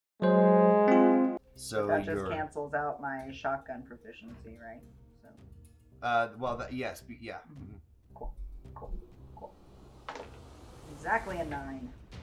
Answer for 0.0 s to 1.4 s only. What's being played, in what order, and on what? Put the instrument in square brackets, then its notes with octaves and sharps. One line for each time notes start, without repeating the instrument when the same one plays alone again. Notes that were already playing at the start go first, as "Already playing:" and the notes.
[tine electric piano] F#3 C5 [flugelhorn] G#3
[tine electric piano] C4 F4